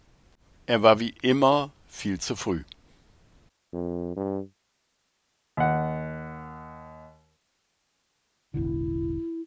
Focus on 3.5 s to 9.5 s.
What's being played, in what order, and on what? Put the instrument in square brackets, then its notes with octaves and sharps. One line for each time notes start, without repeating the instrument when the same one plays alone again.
[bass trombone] F2
G2
[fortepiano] D#2 F#5
[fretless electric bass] E1 A1 D3 [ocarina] E4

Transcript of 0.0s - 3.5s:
Er war wie immer viel zu früh.